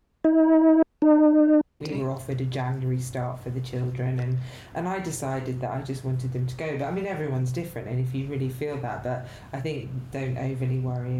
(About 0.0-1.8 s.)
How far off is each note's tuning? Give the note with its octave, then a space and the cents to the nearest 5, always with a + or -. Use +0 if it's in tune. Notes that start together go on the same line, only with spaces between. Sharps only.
D#4 +45
D#4 -40